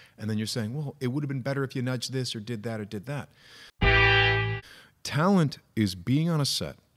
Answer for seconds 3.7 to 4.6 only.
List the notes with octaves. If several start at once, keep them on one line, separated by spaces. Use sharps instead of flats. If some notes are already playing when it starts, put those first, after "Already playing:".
A1 E3 G4